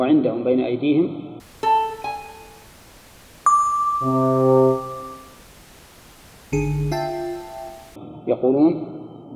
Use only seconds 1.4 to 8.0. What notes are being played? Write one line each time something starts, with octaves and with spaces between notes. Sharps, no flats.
A4
G#5
D6
C3
G#1 D3 G#4
F4 E5 G5 A5